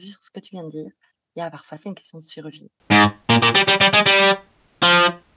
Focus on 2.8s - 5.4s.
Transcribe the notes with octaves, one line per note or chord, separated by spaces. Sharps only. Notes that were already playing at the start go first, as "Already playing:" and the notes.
G#2
A#2
A#2
G3
G3
G3
G#3
G3
F3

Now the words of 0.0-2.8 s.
vue sur ce que tu viens de dire. Il y a parfois, c'est une question de survie.